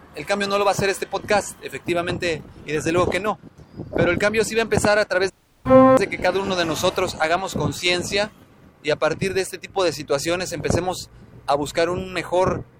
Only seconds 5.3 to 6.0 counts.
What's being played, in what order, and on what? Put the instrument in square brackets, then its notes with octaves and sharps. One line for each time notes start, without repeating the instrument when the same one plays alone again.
[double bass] C4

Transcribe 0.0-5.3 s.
el cambio no lo va a hacer este podcast, efectivamente, y desde luego que no. Pero el cambio sí va a empezar a través